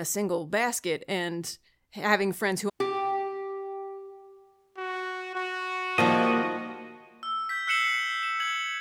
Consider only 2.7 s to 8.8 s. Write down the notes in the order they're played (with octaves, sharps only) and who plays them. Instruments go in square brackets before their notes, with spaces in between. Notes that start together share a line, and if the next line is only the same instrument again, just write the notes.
[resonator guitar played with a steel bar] G4
[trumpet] F#4
F#4
[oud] D#3 G3 A#3 [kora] F3 [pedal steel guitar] D#5
[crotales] E6
G6 B6
E6 F#6 C7 C#7 E7 F#7
E7
G#6 F#7